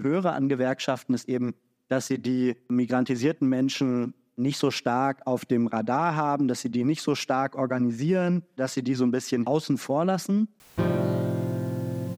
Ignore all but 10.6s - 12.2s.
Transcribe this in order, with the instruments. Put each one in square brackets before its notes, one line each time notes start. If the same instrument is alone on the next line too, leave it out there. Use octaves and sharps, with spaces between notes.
[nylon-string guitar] A2 C3 F3 G3 D#4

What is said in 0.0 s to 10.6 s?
höre an Gewerkschaften, ist eben, dass sie die migrantisierten Menschen nicht so stark auf dem Radar haben, dass sie die nicht so stark organisieren, dass sie die so ein bisschen außen vor lassen.